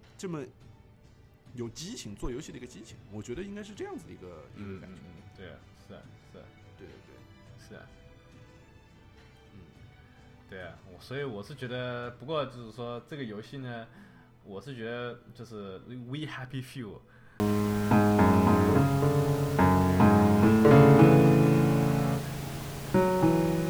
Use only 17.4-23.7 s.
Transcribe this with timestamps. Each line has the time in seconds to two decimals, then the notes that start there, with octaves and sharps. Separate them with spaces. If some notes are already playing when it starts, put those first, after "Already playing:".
Already playing: G#2
17.91 G#2
18.19 F#2
18.47 G#2
18.69 D3
18.75 C#3
19.02 D3
19.59 F#2
20.00 G#2
20.43 A2
20.65 D3
20.71 C#3
20.99 E3
22.94 F#3
23.22 E3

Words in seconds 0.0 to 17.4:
这么有激情做游戏的一个激情，我觉得应该是这样子的一个一嗯个感觉。嗯，对啊，是啊是啊对对对，是。啊，嗯，对啊，我所以我是觉得，不过就是说这个游戏呢，我是觉得就是 We Happy Few，